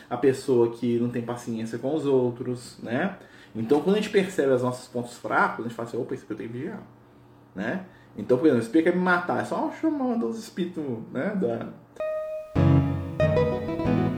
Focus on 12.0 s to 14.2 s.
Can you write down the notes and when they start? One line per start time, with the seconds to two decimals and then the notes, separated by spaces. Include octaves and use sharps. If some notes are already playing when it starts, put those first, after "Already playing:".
Already playing: D#5
12.55 F#2 C#3 E3 G#3 C#4
13.20 F#2 D#3 A3 C#4 D#5
13.37 B4
13.52 F#4
13.68 E4
13.79 E4
13.85 A2 E3 G#3 B3 D#4
13.98 F#4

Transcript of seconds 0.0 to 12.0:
a pessoa que não tem paciência com os outros, né? Então, quando a gente percebe os nossos pontos fracos, a gente fala assim, opa, isso aqui eu tenho que vigiar, né? Então, por exemplo, o espírito quer me matar, é só chamando os espíritos né, da,